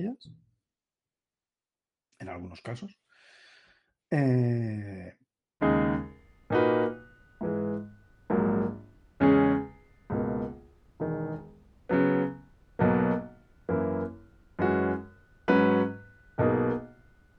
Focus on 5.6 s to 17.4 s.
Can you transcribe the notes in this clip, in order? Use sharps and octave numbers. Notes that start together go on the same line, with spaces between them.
D#2 C#3 G#3 D#4 G#4
A#2 A#3 D#4 F#4 B4
G#2 E3 G#3
A#1 G#2 F#3 A#3
E2 C#3 G#3 C#4 G#4
C#2 B2 A#3
E1 E2 D#3
C#3 F#3 B3
B1 B2 F#3 A#3
F#2 E3 A#3 E4
F#2 E3 G#3 C#4 F#4
G#2 F#3 C#4 F#4 B4
B1 B2 A#3 D#4 G#4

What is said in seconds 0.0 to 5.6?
ellas. En algunos casos. Eh,